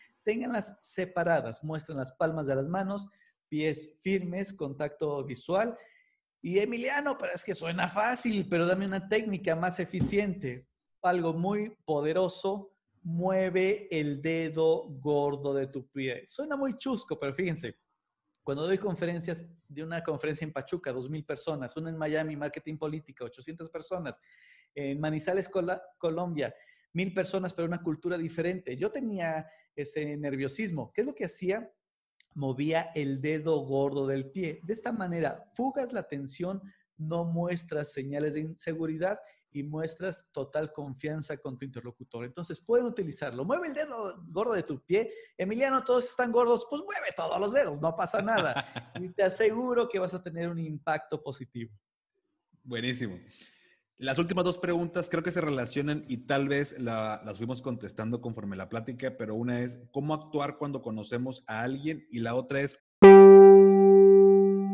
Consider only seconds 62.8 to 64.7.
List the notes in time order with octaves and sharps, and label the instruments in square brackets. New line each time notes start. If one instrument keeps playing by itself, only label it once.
[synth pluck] G3 G4